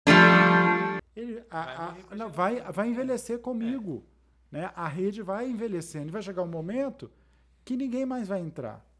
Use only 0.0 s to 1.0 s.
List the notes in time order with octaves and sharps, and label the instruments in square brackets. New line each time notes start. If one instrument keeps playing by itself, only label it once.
[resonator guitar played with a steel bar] F3 G3 A3 D4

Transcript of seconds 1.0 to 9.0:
Ele, a, vai, a, não, vai, vai envelhecer comigo. É. Né? A rede vai envelhecendo. E vai chegar um momento que ninguém mais vai entrar.